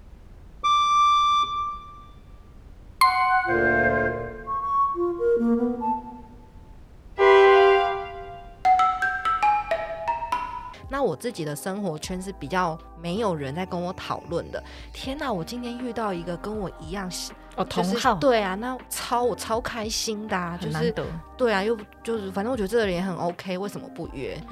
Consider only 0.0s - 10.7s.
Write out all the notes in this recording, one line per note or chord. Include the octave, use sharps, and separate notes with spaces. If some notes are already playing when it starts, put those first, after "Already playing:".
D6
F#5 C6
D2 A#2 F4 C5
C#6
C#6
F4
A#4
A#3
B3
A5
G4 B4 E5 C6
F5
F#5
E6
G6
E6
G#5
E5
A#5
B5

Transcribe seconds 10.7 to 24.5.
那我自己的生活圈是比较没有人在跟我讨论的。天哪，我今天遇到一个跟我一样。哦，同号对啊，那超我超开心的，啊就是 对啊，又就是反正我觉得这个人也很 OK，为什么不约？